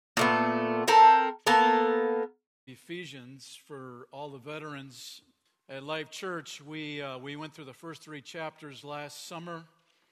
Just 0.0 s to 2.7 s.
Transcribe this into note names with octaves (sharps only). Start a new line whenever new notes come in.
A#2 A3 B3
C4 A4 A#4
A#3 B3 A4 A#4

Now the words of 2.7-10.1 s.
Ephesians for all the veterans at Life Church. We, uh, we went through the first three chapters last summer